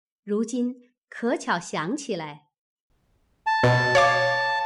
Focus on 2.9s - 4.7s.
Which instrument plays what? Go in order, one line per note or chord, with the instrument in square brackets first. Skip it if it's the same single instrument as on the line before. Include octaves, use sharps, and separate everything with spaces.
[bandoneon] A5
[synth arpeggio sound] B2
C#5 F5 D6